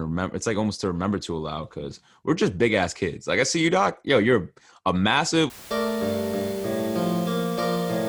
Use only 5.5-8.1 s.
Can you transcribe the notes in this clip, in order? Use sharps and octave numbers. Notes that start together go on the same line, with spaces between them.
A3 A#4 D5
G2
G2
A2
F3
A#3
F3 A#4 D5
A2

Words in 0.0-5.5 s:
remember it's like almost to remember to allow because we're just big ass kids. Like I see you doc. Yo you're a massive